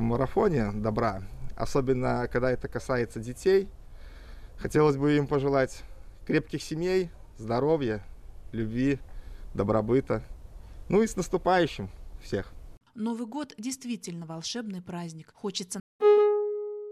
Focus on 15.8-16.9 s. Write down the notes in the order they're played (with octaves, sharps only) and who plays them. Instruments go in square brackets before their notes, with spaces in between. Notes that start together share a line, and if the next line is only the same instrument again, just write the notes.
[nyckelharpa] G#4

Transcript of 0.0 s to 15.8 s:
марафоне добра. Особенно, когда это касается детей. Хотелось бы им пожелать крепких семей, здоровья, любви, добробыта. Ну и с наступающим всех! Новый год действительно волшебный праздник. Хочется